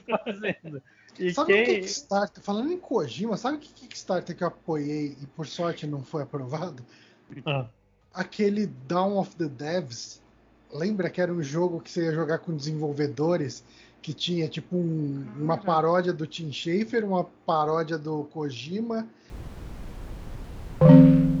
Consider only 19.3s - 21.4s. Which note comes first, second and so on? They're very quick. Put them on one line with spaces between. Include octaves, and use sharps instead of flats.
D#3 F3 C4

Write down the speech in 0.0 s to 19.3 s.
fazendo. E Sabe o quem. Kickstarter? Falando em Kojima, sabe que Kickstarter que eu apoiei e por sorte não foi aprovado? Ah, Aquele Dawn of the Devs. Lembra que era um jogo que você ia jogar com desenvolvedores que tinha tipo um- uma paródia do Tim Schafer, uma paródia do Kojima